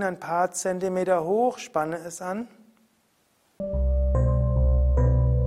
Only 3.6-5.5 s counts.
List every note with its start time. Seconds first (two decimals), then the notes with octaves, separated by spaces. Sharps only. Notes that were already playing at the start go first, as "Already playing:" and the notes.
Already playing: G3 D5
3.73 C2
4.15 B2 C5
4.56 C2
4.97 B2 B4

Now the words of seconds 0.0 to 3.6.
ein paar Zentimeter hoch, spanne es an,